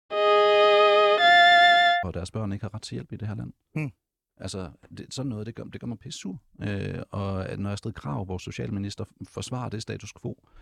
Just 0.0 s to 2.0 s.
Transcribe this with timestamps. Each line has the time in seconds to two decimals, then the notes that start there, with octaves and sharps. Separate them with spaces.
0.14 G#4 D#5
1.21 F5 A6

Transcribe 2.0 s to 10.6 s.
og deres børn ikke har ret til hjælp i det her land. Hmm. Altså, det, sådan noget, det gør, det gør mig pisse sur. Øh, og når Astrid Krav, vores socialminister, forsvarer det status quo